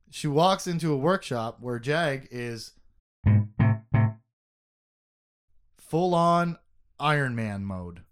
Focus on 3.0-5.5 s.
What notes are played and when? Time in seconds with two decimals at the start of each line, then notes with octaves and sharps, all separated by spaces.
3.26 G#2 B2
3.59 A2 C3
3.94 A2 C3